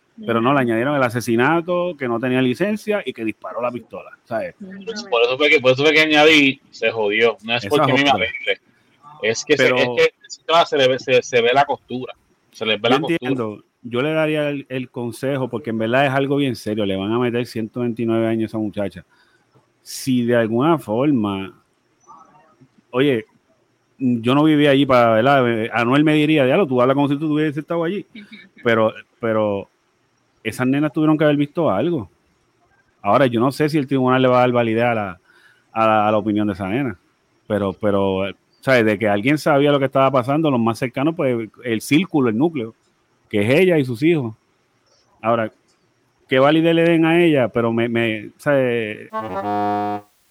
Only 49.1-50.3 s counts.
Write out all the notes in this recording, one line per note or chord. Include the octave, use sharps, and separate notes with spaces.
A3
A2
F#2
G3
G#2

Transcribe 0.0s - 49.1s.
Pero no, le añadieron el asesinato, que no tenía licencia y que disparó la pistola. ¿sabes? Por, eso fue que, por eso fue que añadí, se jodió. No es porque a me alegre. Es que, se, es que se, le ve, se, ve la costura. Se le ve la costura. Yo le daría el, el, consejo, porque en verdad es algo bien serio. Le van a meter 129 años a esa muchacha. Si de alguna forma, oye, yo no vivía allí para, ¿verdad? Anuel me diría, diablo, tú hablas como si tú hubieses estado allí. Pero, pero esas nenas tuvieron que haber visto algo. Ahora, yo no sé si el tribunal le va a dar validez a la, a la, opinión de esa nena. Pero, pero, ¿sabes? De que alguien sabía lo que estaba pasando, los más cercanos, pues el círculo, el núcleo, que es ella y sus hijos. Ahora, qué validez le den a ella, pero me, me.